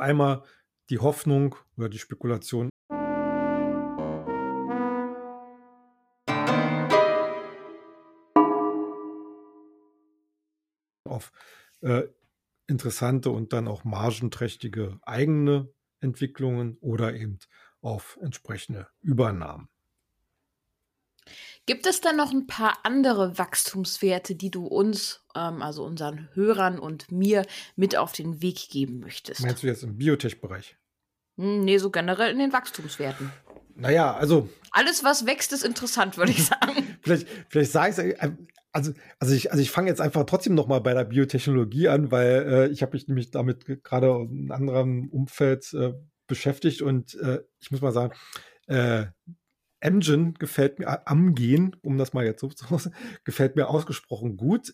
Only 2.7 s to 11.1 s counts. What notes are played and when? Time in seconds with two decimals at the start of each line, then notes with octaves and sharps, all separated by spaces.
2.91 F1 D4
3.98 D#2
4.27 C2 A#4
4.68 B3
6.28 A2 D3 G5
6.47 D#3 A#3 B3 C5
6.90 E4 G4 G#4 D#5
8.36 D#4 G#4 F5 B5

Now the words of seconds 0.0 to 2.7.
einmal die Hoffnung oder die Spekulation